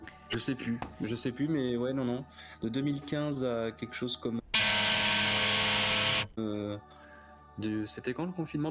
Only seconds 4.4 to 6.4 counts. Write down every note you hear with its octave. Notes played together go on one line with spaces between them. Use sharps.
G#2 A3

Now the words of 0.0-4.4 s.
je sais plus. Je sais plus, mais ouais, non, non. De 2015 à quelque chose comme.